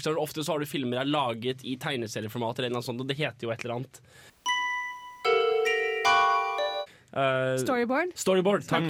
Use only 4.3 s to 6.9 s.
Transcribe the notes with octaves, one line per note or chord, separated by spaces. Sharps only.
B5 B6
G4 A4 A#4 F5 F#5 E6
A#6 B6 D7 F7
F5 G5 B5 C#6 D6 F#6
D5